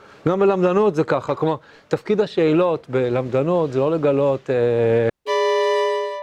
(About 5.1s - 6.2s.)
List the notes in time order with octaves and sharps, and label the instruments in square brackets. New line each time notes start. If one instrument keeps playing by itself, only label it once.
[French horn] G#4 [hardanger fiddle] D5 B5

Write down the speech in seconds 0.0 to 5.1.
גם בלמדנות זה ככה, כלומר, תפקיד השאלות בלמדנות זה לא לגלות אה,